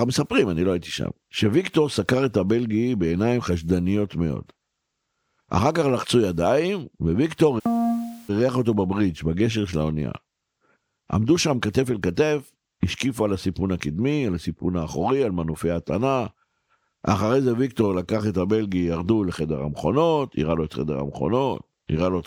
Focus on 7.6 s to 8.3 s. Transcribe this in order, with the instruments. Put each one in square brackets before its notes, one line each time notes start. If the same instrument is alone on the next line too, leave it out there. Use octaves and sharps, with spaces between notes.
[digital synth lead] A#3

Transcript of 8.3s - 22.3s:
אירח אותו בברידג', בגשר של האונייה. עמדו שם כתף אל כתף, השקיפו על הסיפון הקדמי, על הסיפון האחורי, על מנופי הטענה. אחרי זה ויקטור לקח את הבלגי, ירדו לחדר המכונות, הראה לו את חדר המכונות, הראה לו את